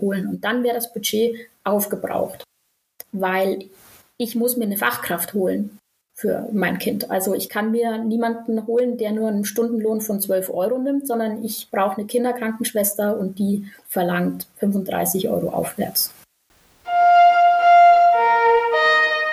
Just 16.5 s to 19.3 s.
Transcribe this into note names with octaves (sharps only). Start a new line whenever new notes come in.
F5
F5
A#4
D#5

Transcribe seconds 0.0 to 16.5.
holen und dann wäre das Budget aufgebraucht, weil ich muss mir eine Fachkraft holen für mein Kind. Also ich kann mir niemanden holen, der nur einen Stundenlohn von 12 Euro nimmt, sondern ich brauche eine Kinderkrankenschwester und die verlangt 35 Euro aufwärts.